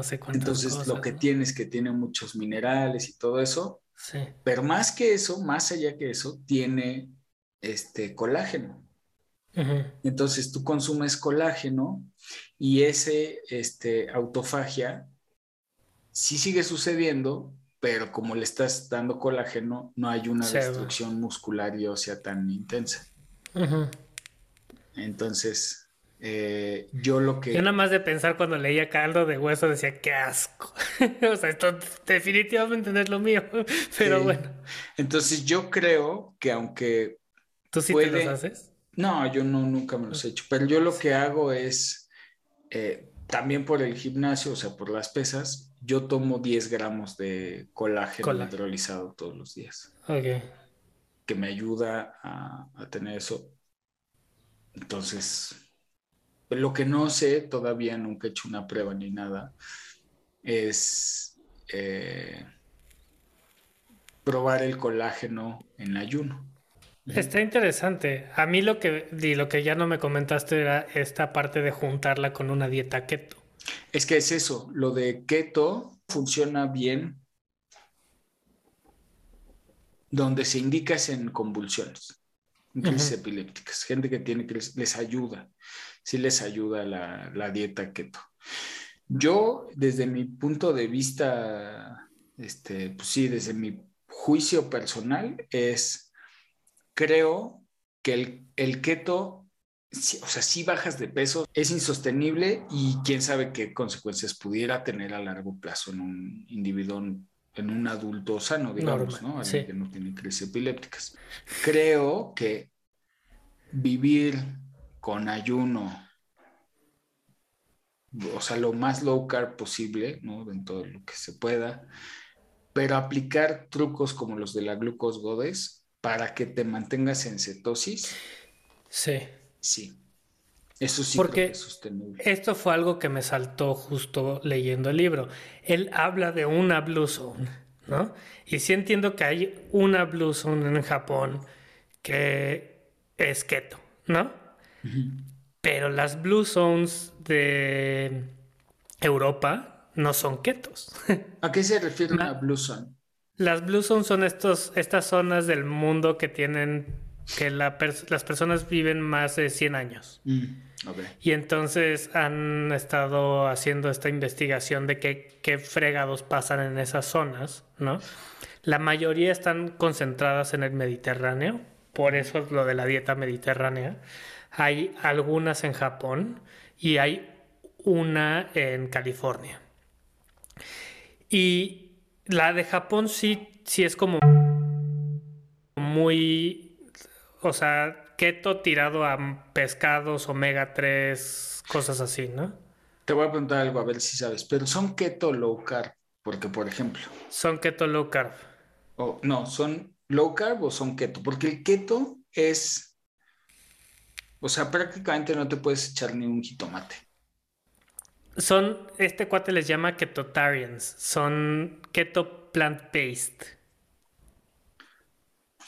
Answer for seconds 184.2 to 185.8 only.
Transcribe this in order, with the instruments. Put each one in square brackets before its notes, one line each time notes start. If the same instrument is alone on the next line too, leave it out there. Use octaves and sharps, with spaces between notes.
[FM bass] D3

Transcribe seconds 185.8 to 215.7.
muy, o sea, keto tirado a pescados, omega 3, cosas así, ¿no? Te voy a preguntar algo a ver si sabes, pero son keto low carb, porque por ejemplo. Son keto low carb. O no, son low carb o son keto, porque el keto es, o sea, prácticamente no te puedes echar ni un jitomate. Son, este cuate les llama ketotarians, son keto plant-based.